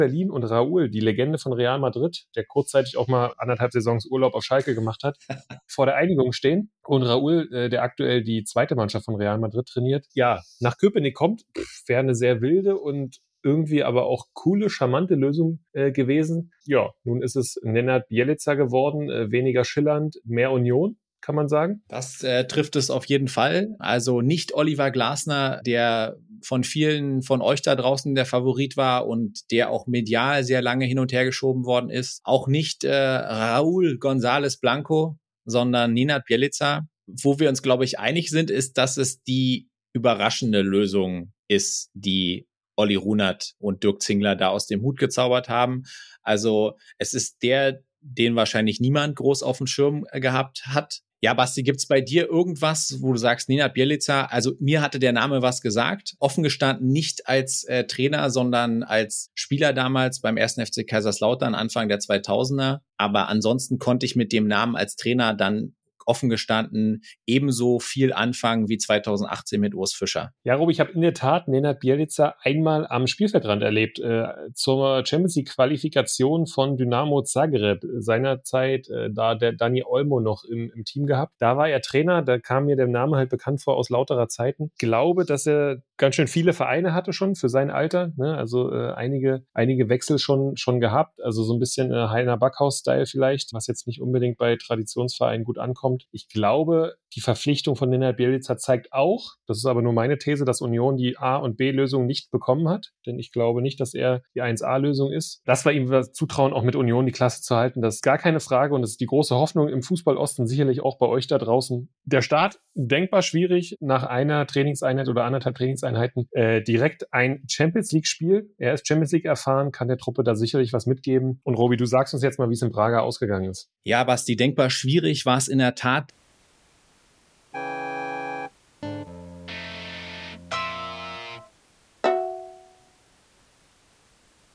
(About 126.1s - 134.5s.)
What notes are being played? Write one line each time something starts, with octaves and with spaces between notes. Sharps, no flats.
C#3 E3 G5 G#5
G#2 D3 D4
F2
A3 D#4
A#2 E5 C6 E6
F#4 E5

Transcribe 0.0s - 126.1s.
Berlin und Raúl, die Legende von Real Madrid, der kurzzeitig auch mal anderthalb Saisons Urlaub auf Schalke gemacht hat, vor der Einigung stehen. Und Raúl, äh, der aktuell die zweite Mannschaft von Real Madrid trainiert, ja, nach Köpenick kommt, wäre eine sehr wilde und irgendwie aber auch coole, charmante Lösung äh, gewesen. Ja, nun ist es Nenad Bielica geworden, äh, weniger schillernd, mehr Union kann man sagen? Das äh, trifft es auf jeden Fall. Also nicht Oliver Glasner, der von vielen von euch da draußen der Favorit war und der auch medial sehr lange hin und her geschoben worden ist. Auch nicht äh, Raúl González Blanco, sondern Ninat Bielica. Wo wir uns, glaube ich, einig sind, ist, dass es die überraschende Lösung ist, die Olli Runert und Dirk Zingler da aus dem Hut gezaubert haben. Also es ist der, den wahrscheinlich niemand groß auf dem Schirm gehabt hat Ja, Basti, gibt's bei dir irgendwas, wo du sagst, Nina Bielica, also mir hatte der Name was gesagt, offen gestanden nicht als äh, Trainer, sondern als Spieler damals beim ersten FC Kaiserslautern Anfang der 2000er, aber ansonsten konnte ich mit dem Namen als Trainer dann offen gestanden ebenso viel anfangen wie 2018 mit Urs Fischer. Ja, Rob, ich habe in der Tat Nenad Bielica einmal am Spielfeldrand erlebt, äh, zur Champions League Qualifikation von Dynamo Zagreb. Seinerzeit, äh, da der Dani Olmo noch im, im Team gehabt. Da war er Trainer, da kam mir der Name halt bekannt vor aus lauterer Zeiten. Glaube, dass er ganz schön viele Vereine hatte schon für sein Alter, ne? also äh, einige, einige Wechsel schon, schon gehabt, also so ein bisschen äh, Heiner Backhaus-Style vielleicht, was jetzt nicht unbedingt bei Traditionsvereinen gut ankommt. Ich glaube, die Verpflichtung von Nenad Bielica zeigt auch, das ist aber nur meine These, dass Union die A- und B-Lösung nicht bekommen hat, denn ich glaube nicht, dass er die 1A-Lösung ist. Das war ihm zutrauen, auch mit Union die Klasse zu halten, das ist gar keine Frage und das ist die große Hoffnung im Fußball Osten, sicherlich auch bei euch da draußen. Der Start denkbar schwierig nach einer Trainingseinheit oder anderthalb Trainingseinheiten äh, direkt ein Champions League Spiel. Er ist Champions League erfahren, kann der Truppe da sicherlich was mitgeben. Und Robi, du sagst uns jetzt mal, wie es in Braga ausgegangen ist. Ja, Basti, denkbar schwierig war es in der Tat.